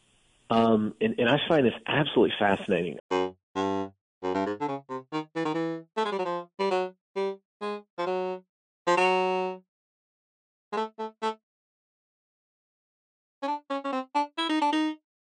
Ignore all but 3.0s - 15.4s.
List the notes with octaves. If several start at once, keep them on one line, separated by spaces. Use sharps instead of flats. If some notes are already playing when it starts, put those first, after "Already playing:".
F#2
G2
F#2
G2
G#2
D3
C#3
C3
D#3
E3
D#3
E3
A3
G#3
G3
F#3
F3
G3
F#3
G3
G#3
F3
F#3
F3
F#3
G#3
A3
A3
A3
C#4
D4
C#4
C#4
C4
D4
E4
D#4
D4
D#4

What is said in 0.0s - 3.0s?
Um, and, and I find this absolutely fascinating.